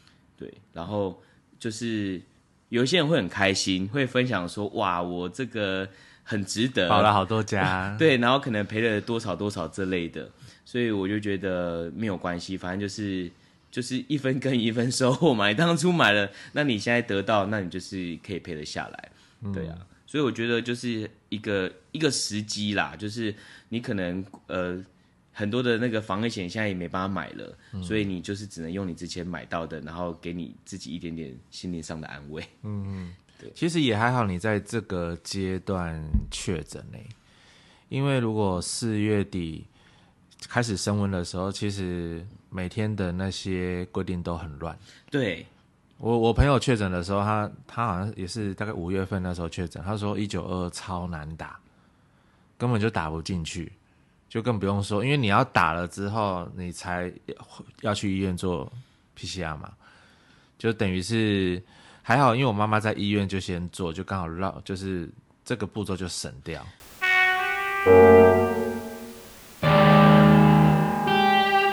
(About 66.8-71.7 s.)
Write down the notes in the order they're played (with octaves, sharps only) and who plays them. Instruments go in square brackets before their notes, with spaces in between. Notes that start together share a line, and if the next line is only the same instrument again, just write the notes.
[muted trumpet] F#4
G4
[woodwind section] F#2 [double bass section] A3 A#3
[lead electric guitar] D#2 [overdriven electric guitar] G#3 D5
[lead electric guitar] G4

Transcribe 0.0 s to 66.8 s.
对，然后就是有一些人会很开心，会分享说，哇，我这个很值得，保了好多家， 对，然后可能赔了多少多少这类的，所以我就觉得没有关系，反正就是就是一分耕一分收获嘛， 你当初买了，那你现在得到，那你就是可以赔得下来，对啊，所以我觉得就是一个一个时机啦，就是你可能呃。很多的那个防疫险现在也没办法买了，所以你就是只能用你之前买到的，然后给你自己一点点心灵上的安慰。嗯，对，其实也还好，你在这个阶段确诊呢，因为如果四月底开始升温的时候，其实每天的那些规定都很乱。对，我我朋友确诊的时候，他他好像也是大概五月份那时候确诊，他说一九二超难打，根本就打不进去。就更不用说，因为你要打了之后，你才要去医院做 PCR 嘛，就等于是还好，因为我妈妈在医院就先做，就刚好绕，就是这个步骤就省掉。